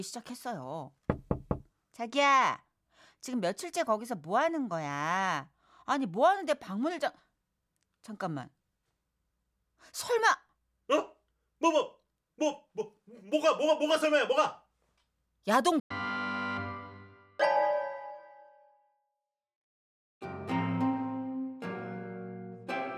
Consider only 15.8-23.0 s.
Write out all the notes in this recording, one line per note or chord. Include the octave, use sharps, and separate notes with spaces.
G2 B3 D4 F5 B5 C6
C#5 D5 F5 G#5 A5 B5
C#2 F#2 G4
A2 F3 C4 F5 A#5
C4
A#2 F#3 A#3
F4 G4 C5 C#5 E5 G5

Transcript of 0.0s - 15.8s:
시작했어요. 자기야, 지금 며칠째 거기서 뭐 하는 거야? 아니, 뭐 하는데 방문을 잠... 잠깐만. 설마 어? 뭐뭐뭐뭐 뭐가 뭐가 뭐가 설마야 뭐가? 야동